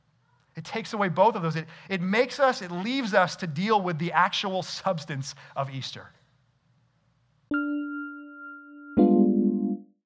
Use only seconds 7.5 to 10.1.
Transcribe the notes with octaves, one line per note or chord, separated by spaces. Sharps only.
D4 F6
G3 G#3 B3 D4 F4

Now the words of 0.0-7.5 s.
It takes away both of those. It, it makes us, it leaves us to deal with the actual substance of Easter.